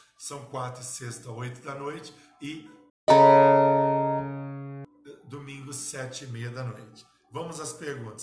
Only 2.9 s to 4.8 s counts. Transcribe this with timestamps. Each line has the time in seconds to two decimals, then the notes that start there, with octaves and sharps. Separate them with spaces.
3.08 C#3 A4 D#5 A#5 B5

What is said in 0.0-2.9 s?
são quarta e sexta, 8 da noite e